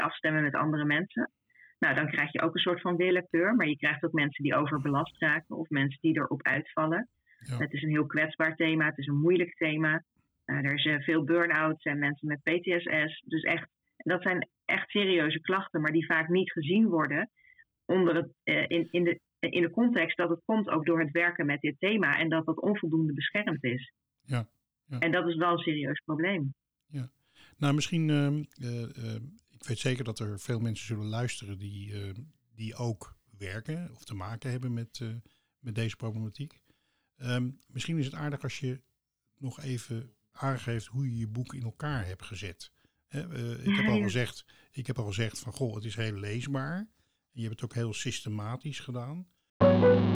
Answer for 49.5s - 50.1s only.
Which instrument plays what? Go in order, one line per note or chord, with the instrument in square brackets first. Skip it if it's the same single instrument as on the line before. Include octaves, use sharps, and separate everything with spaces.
[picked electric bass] G#2 F#3 B3 [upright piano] C#5
[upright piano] B4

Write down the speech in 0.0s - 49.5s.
afstemmen met andere mensen. Nou, dan krijg je ook een soort van willekeur. Maar je krijgt ook mensen die overbelast raken of mensen die erop uitvallen. Ja. Het is een heel kwetsbaar thema. Het is een moeilijk thema. Uh, er zijn veel burn-outs en mensen met PTSS. Dus echt, dat zijn echt serieuze klachten, maar die vaak niet gezien worden onder het, uh, in, in, de, in de context dat het komt ook door het werken met dit thema en dat dat onvoldoende beschermd is. Ja, ja. En dat is wel een serieus probleem. Ja. Nou, misschien, uh, ik weet zeker dat er veel mensen zullen luisteren die, die ook werken of te maken hebben met, met deze problematiek. Um, misschien is het aardig als je nog even aangeeft hoe je je boek in elkaar hebt gezet. He, uh, ik, heb al gezegd, ik heb al gezegd van goh, het is heel leesbaar. En je hebt het ook heel systematisch gedaan.